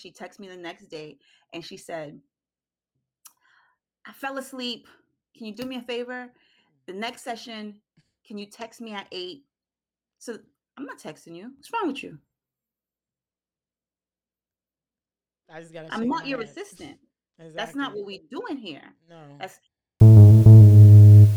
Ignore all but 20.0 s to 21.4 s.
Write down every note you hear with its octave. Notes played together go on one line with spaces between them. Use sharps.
A2
G#2
A2
A2
G#2